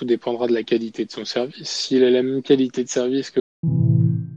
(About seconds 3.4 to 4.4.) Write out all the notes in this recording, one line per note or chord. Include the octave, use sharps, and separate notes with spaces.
A2 C3 E3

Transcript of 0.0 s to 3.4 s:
dépendra de la qualité de son service. S'il a la même qualité de service que